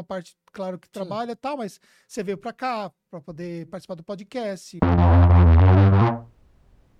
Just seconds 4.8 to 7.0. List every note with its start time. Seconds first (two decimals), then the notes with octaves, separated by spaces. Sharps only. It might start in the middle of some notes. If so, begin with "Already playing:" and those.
4.82 F2
4.98 F2
5.09 E2
5.13 F2
5.30 F2
5.45 E2
5.60 F#2
5.77 G2
5.92 G2
6.01 A#2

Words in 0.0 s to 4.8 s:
parte, claro que trabalha e tal, mas você veio pra cá pra poder participar do podcast.